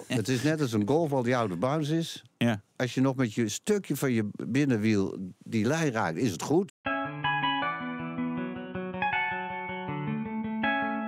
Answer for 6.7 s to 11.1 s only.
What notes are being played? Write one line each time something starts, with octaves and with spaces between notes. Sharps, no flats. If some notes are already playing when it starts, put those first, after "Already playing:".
C#4 E5 G#5
D3
D3 G#5 B5
C#4 G#5 B5
E3 D5 F#5
B3
E3
B3
F#3
F#3
F#3
F#3
G#5
F#3 F#5 A5
F#3
F#3
F#3
D3
A3
A3
A3
C#4 E5 G#5
A3